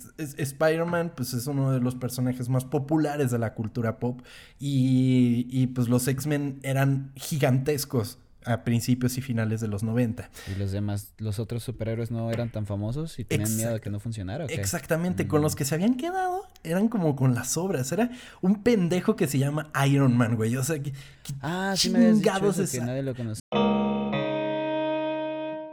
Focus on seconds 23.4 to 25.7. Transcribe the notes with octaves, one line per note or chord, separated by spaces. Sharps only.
C#2 A#3
C#3 D#4